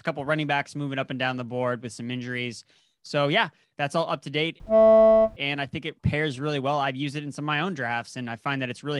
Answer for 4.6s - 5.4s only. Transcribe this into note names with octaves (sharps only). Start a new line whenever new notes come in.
A3